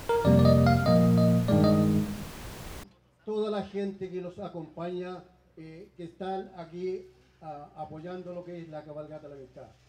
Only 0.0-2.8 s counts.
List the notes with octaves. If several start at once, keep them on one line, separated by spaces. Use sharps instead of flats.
A#4
F2 C3 G3 A#3 D5
D5
D#5
F5
A#2 F3 A#3 D#5
D#5
G2 D#3 G#3 D5
D#5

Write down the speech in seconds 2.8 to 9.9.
toda la gente que nos acompaña, eh, que están aquí apoyando lo que es la cabalgata de la amistad.